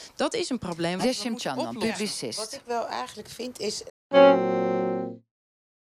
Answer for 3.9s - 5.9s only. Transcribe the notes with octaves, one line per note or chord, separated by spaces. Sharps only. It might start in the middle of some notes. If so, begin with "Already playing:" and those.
A#2 F#3 C4 C#4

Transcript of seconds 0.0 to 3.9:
Dat is een probleem. Chandan, publicist. Wat ik wel eigenlijk vind is...